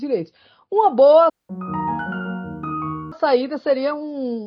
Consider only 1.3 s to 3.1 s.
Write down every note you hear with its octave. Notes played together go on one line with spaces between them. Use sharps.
F#3
D#6
D#2
A#5
A#3 G#5
F#6
F#3
F6
A#3
D#2
D#3 D#6
D#2 C#6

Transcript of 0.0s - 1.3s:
direitos. Uma boa